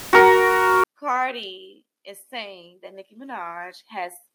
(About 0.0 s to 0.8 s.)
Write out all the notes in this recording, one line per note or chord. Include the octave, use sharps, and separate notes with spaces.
F#4 A#4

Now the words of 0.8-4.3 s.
Cardi is saying that Nicki Minaj has